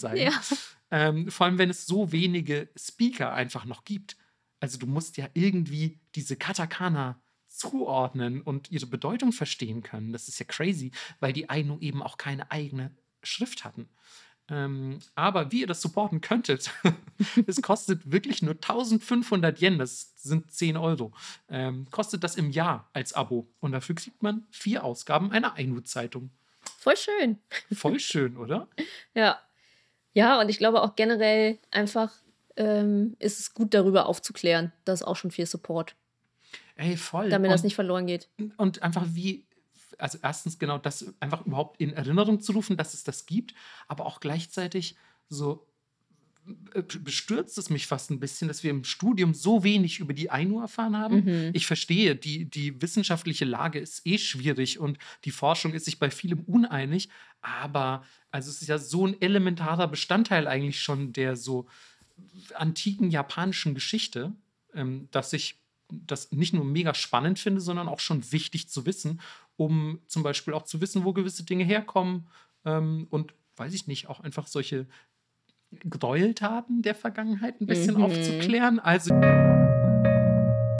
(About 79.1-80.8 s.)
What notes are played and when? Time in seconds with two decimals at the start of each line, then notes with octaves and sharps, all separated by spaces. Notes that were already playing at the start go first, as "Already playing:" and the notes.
Already playing: C#3 F3 G#3 B3 C#5 D#5
79.22 C#3 C#5 D#5
79.43 F3 G#3 B3
79.64 B2
79.84 F#3 A3
80.05 B2 C#5 D#5
80.25 F#3 A3
80.46 A#2